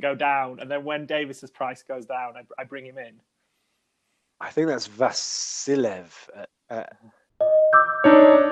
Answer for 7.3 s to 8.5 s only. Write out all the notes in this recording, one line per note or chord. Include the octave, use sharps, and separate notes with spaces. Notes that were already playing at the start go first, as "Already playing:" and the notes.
D#5
D6 E6 G6
D4 D#4 C#5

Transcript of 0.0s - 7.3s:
go down. And then when Davis's price goes down, I, I bring him in. I think that's Vassilev at, at,